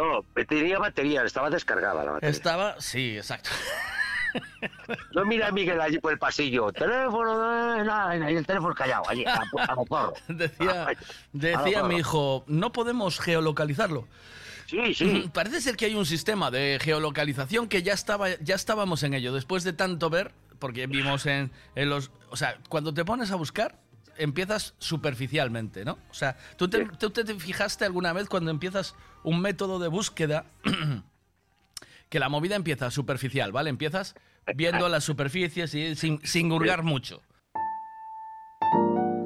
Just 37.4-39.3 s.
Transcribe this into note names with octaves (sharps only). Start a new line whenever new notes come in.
A5
A5
G#2 F3 A#3 D4 A#5
F#5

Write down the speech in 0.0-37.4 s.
No, tenía batería, estaba descargada la batería. Estaba, sí, exacto. No mira a Miguel allí por el pasillo. Teléfono, eh, nada, y el teléfono callado, allí, a. Decía, decía mi hijo, no podemos geolocalizarlo. Sí, sí. Parece ser que hay un sistema de geolocalización que ya estaba, ya estábamos en ello. Después de tanto ver, porque vimos en, en los, o sea, cuando te pones a buscar empiezas superficialmente, ¿no? O sea, ¿tú te, tú te fijaste alguna vez cuando empiezas un método de búsqueda que la movida empieza superficial, ¿vale? Empiezas viendo las superficies y sin, sin hurgar mucho.